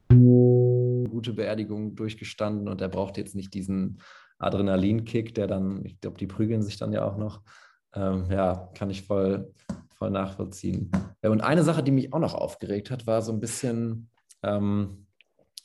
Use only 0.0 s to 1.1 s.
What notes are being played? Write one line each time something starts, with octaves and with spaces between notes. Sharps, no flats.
B2